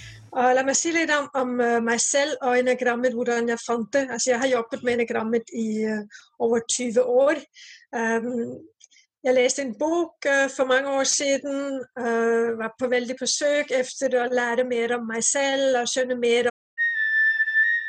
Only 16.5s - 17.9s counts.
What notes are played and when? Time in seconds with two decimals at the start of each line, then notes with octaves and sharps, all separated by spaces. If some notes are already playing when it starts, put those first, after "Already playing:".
16.78 A#6
16.95 A6
17.46 A6
17.63 A#6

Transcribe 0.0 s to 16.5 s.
Og la meg si litt om, om uh, meg selv og enagrammet, hvordan jeg fant det. Altså, jeg har jobbet med enagrammet i uh, over 20 år. Um, jeg leste en bok uh, for mange år siden. Uh, var på veldig besøk etter å lære mer om meg selv og skjønne mer